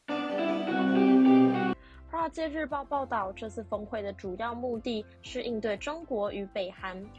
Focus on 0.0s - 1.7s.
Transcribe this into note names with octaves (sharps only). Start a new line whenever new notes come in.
B3 D4
G3
E4
B3
C2 F#4
C3
G4
C3
B2 G4
C2
F#4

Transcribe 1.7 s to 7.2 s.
《华尔街日报》报道，这次峰会的主要目的是应对中国与北韩。